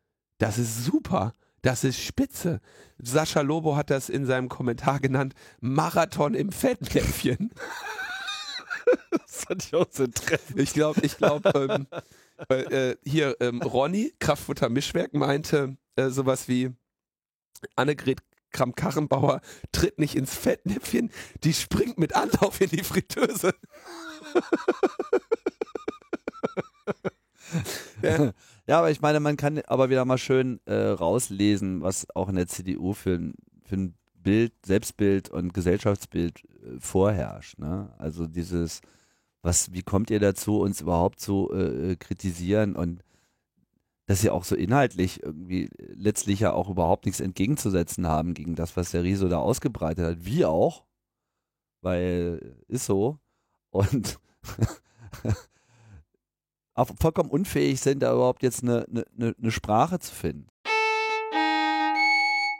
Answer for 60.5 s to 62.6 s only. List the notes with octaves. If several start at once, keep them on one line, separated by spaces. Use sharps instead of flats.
A4
D#4 G#5
C#7